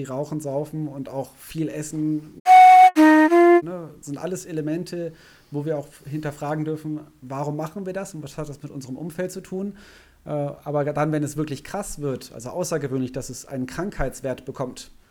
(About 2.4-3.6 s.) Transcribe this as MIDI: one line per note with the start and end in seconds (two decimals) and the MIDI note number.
2.47 2.87 78
2.96 3.29 63
3.30 3.57 65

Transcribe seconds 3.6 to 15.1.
ne, sind alles Elemente, wo wir auch hinterfragen dürfen, warum machen wir das und was hat das mit unserem Umfeld zu tun. Äh, aber dann, wenn es wirklich krass wird, also außergewöhnlich, dass es einen Krankheitswert bekommt,